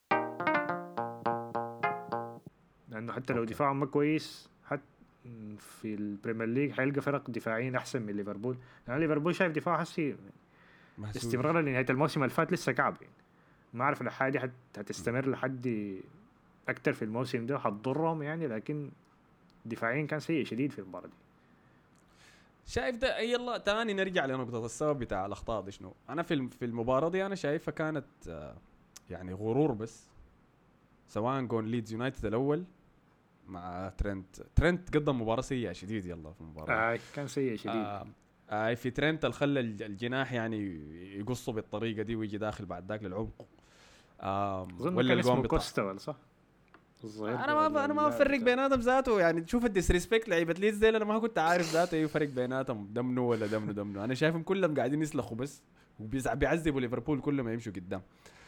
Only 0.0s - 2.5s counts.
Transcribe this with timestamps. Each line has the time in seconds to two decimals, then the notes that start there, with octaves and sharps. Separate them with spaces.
0.11 A#2 D#4 G4
0.40 F3
0.47 D#4
0.54 D4 F4
0.69 F3
0.97 A#2
1.26 A#2
1.55 A#2
1.83 F3 F4 G#4
2.12 A#2